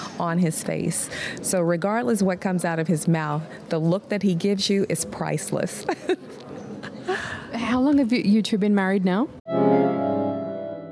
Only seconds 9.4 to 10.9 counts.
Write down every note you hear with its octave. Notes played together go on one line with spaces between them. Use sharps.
C3 F3 G#3 C#4 E5
F5
E5
G#2 G3 C#4
G2 E3 G3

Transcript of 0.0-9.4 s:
on his face. So regardless what comes out of his mouth, the look that he gives you is priceless. How long have you, you two been married now?